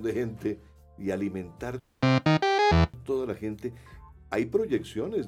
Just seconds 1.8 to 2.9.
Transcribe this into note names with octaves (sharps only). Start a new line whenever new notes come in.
C3
D#3
G4
G#4
E2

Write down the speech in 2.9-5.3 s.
toda la gente. Hay proyecciones